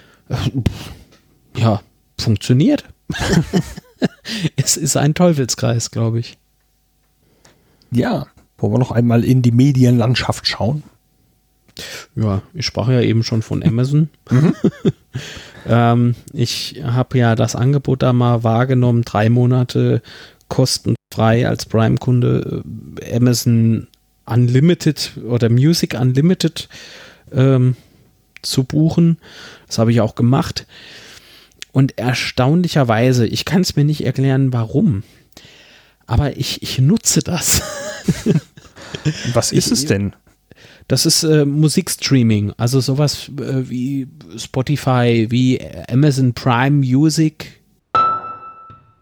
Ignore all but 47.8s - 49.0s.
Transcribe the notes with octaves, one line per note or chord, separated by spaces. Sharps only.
E6